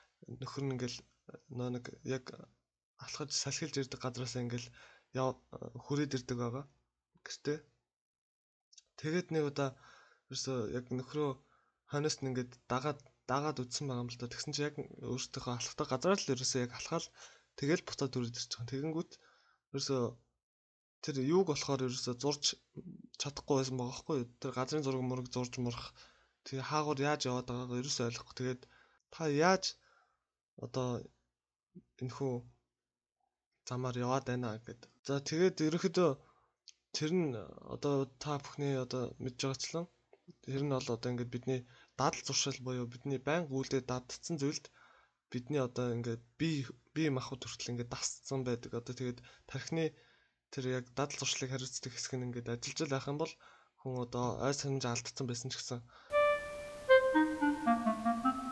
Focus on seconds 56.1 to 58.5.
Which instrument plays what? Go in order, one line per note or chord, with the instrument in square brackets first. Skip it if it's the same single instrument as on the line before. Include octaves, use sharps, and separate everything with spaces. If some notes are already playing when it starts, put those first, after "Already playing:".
[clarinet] D5
C5
D#4
D4
A#3
A3
A#3
C4